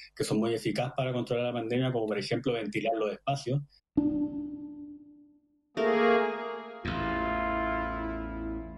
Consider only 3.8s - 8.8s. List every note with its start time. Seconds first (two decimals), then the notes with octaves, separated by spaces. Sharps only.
3.97 D4
5.77 A3 A#3 G#4 A#4
6.85 A1 E2 E4 F4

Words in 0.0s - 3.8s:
que son muy eficaces para controlar la pandemia, como por ejemplo ventilar los espacios.